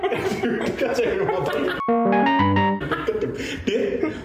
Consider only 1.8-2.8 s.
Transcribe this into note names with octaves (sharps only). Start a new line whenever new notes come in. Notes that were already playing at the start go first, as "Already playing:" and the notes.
Already playing: C#6
A#3
G3
G#5
C#4 A#5
G2 B5
G3 A#5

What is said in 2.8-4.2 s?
kedip. Dit,